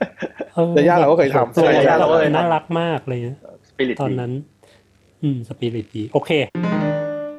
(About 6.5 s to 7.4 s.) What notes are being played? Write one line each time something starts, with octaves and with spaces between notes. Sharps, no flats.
F3
G#3
D#3
D4